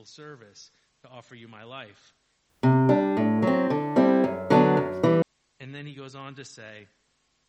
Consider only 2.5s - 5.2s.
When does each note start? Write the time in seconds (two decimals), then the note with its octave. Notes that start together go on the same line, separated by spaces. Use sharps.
2.63 C3
2.89 G3 D4
3.17 A2
3.42 F#3 C4
3.70 D3
3.96 G3 C4 E4
4.24 F#2
4.50 D3 F#3 B3 D4
4.77 F#2
5.03 E3 G3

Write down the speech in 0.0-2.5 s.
service to offer you my life.